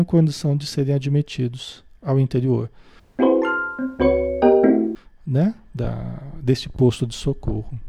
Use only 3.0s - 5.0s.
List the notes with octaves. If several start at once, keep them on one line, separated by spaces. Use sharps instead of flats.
C4 E4 F#4 G#4 B4 C5
A5 C6 F6
C4
C#2 C4 F#4 B4 C#5 C#7
B3 G4 A#4 D#5 G5
A3 C4 D#4 E4 F#4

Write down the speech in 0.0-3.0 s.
condição de serem admitidos ao interior